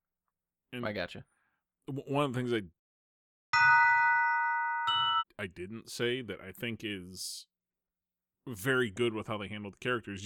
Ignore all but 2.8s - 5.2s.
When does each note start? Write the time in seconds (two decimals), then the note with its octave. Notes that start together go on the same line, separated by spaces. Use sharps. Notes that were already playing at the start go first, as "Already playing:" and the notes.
3.53 A#5 D#6 F#6 B6 D#7
4.87 E6 F#7